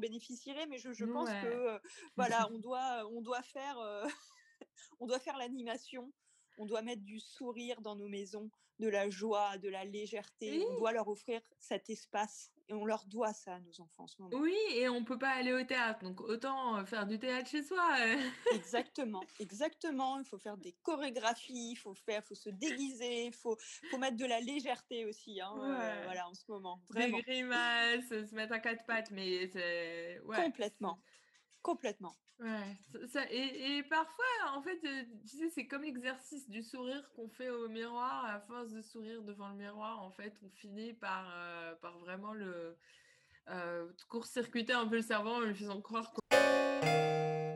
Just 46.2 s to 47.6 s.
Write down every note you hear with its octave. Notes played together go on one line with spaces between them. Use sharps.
C#4 F#4 C5 D5 D#5
D#3 F5